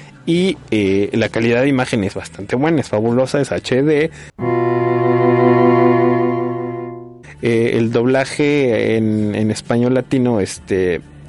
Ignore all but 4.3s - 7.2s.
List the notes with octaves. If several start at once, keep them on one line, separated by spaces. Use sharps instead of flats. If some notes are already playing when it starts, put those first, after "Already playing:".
B2 F4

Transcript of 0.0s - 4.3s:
y eh, la calidad de imagen es bastante buena, es fabulosa, es HD.